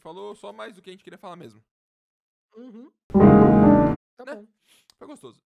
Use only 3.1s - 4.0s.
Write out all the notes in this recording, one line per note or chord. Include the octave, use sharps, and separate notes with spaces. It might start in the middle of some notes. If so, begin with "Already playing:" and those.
G3
E2 C#3 F#3 G#3 A#3 D#4
G#3
D4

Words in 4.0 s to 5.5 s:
Tá Né? bom. Foi gostoso.